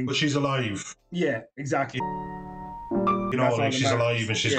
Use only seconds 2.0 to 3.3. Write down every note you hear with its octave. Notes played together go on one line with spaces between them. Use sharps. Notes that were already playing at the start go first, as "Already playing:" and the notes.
Already playing: D3 F#3 A#5
A#2 G3
D6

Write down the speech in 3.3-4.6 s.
You know, like she's matters. alive and she's Yeah.